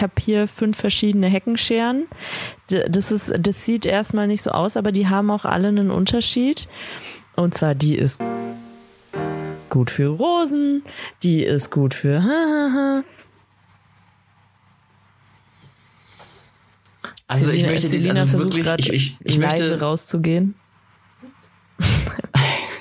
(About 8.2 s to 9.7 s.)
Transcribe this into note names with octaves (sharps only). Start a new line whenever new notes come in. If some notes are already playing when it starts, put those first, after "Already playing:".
Already playing: A#2 G3 A#3
D#2 D#3 G3